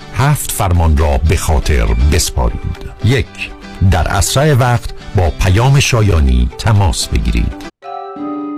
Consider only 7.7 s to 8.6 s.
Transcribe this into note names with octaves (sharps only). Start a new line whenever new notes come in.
G4 C#5 F5 F#5 E6
G3 D4 G#4